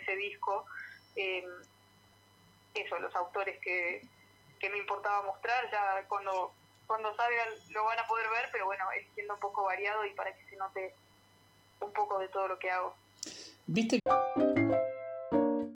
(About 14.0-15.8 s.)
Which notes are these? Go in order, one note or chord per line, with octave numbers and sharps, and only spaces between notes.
C5 F#5 G5 D6
C4 D4 G4 D#5
A2 C#4 C7
C5 E5
A#3 D4 C#5